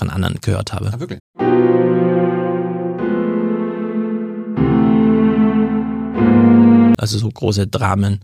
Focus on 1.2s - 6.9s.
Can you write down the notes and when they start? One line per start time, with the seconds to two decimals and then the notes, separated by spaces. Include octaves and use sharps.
1.39 B2 F3 F#3 B3 D#4 G4
2.97 F3 G#3 A3 B3
4.56 D2 C3 E3 A3
6.14 G#2 F3 G#3 A#3 B3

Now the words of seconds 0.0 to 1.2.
von anderen gehört habe. Ah, wirklich?